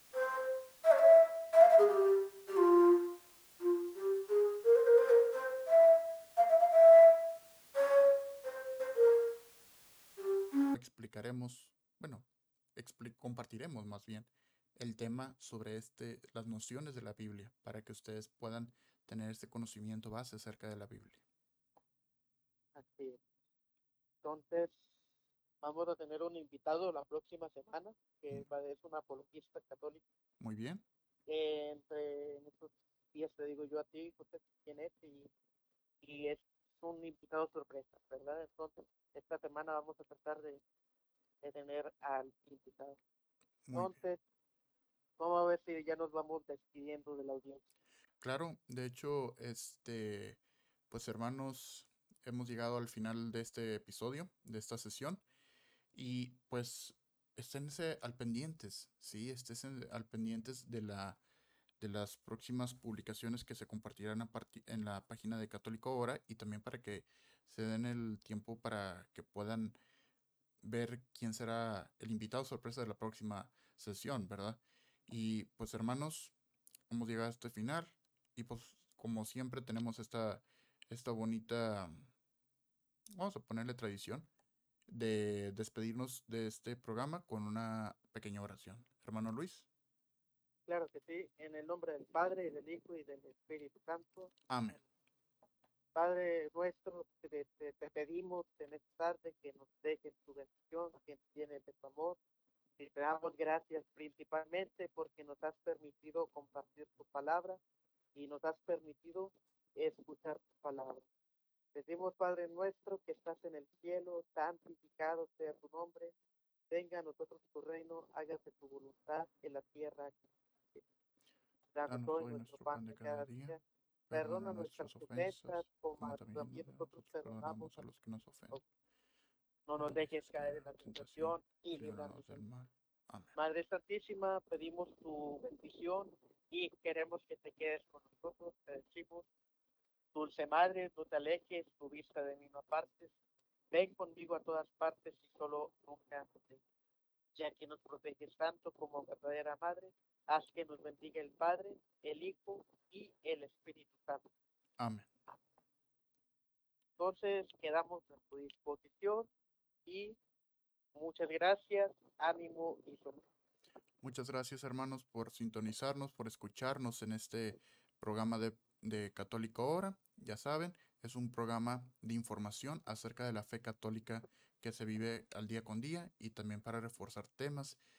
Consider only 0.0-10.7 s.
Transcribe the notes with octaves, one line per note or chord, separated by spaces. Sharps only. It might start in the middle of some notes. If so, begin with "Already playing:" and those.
C5
E5
C#5
E5
E5
F5
E5
G#4
G4
G4
F4
F4
G4
G#4
A#4
C5
A#4
C5
A#4
C5
E5
F5
E5
F5
E5
C#5
C5
C5
A#4
G4
C#4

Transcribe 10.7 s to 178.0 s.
explicaremos, bueno, compartiremos más bien el tema sobre este las nociones de la Biblia para que ustedes puedan tener este conocimiento base acerca de la Biblia. Así es. Entonces, vamos a tener un invitado la próxima semana que mm. es un apologista católico. Muy bien entre estos días te digo yo a ti, usted quién es y, y es un invitado sorpresa, ¿verdad? Entonces, esta semana vamos a tratar de, de tener al invitado. Entonces, vamos a ver si ya nos vamos despidiendo de la audiencia. Claro, de hecho, este, pues hermanos, hemos llegado al final de este episodio, de esta sesión, y pues esténse al pendientes, ¿sí? Esténse al pendientes de, la, de las próximas publicaciones que se compartirán en la página de Católico Ahora y también para que se den el tiempo para que puedan ver quién será el invitado sorpresa de la próxima sesión, ¿verdad? Y pues hermanos, hemos llegado a este final y pues como siempre tenemos esta, esta bonita, vamos a ponerle tradición, de despedirnos de este programa con una pequeña oración. hermano Luis. Claro que sí, en el nombre del Padre, y del Hijo y del Espíritu Santo. Amén. Padre nuestro, te, te, pedimos en esta tarde que nos dejes tu bendición, que tiene de tu amor. Y te damos gracias principalmente porque nos has permitido compartir tu palabra y nos has permitido escuchar tu palabra. Decimos, Padre nuestro, que estás en el cielo, santificado sea tu nombre, venga a nosotros tu reino, hágase tu voluntad en la tierra. Danos hoy nuestro pan de cada día Perdona nuestras ofensas, como también nosotros perdonamos a los que nos ofenden. No nos dejes caer en la tentación y líbranos del mal. Amén. Madre Santísima, pedimos tu bendición y queremos que te quedes con nosotros. Te decimos, Dulce Madre, no te alejes, tu vista de mí no apartes. Ven conmigo a todas partes y solo nunca ya que nos proteges tanto como verdadera Madre, haz que nos bendiga el Padre, el Hijo y el Espíritu Santo. Amén. Entonces quedamos a tu disposición y muchas gracias, ánimo y salud. Muchas gracias hermanos por sintonizarnos, por escucharnos en este programa de, de Católico Hora. Ya saben, es un programa de información acerca de la fe católica que se vive al día con día y también para reforzar temas,